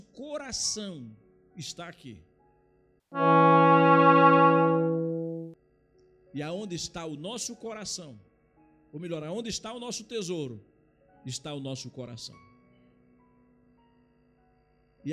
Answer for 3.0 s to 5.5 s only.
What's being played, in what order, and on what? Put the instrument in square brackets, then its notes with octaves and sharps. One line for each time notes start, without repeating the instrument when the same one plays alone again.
[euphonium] E3 [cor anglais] C#4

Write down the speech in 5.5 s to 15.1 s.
E aonde está o nosso coração, ou melhor, aonde está o nosso tesouro, está o nosso coração. E